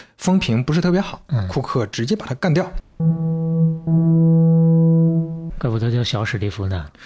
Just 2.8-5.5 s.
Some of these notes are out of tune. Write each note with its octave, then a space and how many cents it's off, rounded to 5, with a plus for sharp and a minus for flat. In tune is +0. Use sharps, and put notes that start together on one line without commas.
E3 -20
E3 -10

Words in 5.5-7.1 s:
怪不得叫小史蒂夫呢。